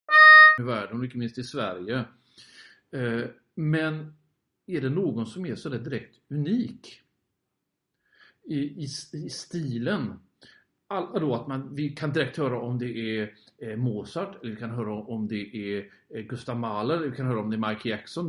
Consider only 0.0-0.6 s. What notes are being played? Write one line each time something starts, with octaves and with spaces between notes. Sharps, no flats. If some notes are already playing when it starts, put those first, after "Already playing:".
D#5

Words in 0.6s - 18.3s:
i världen och inte minst i Sverige. Eh, men är det någon som är sådär direkt unik i, i, i stilen? All, då att man, vi kan direkt höra om det är eh, Mozart, eller vi kan höra om det är eh, Gustav Mahler, vi kan höra om det är Mike Jackson,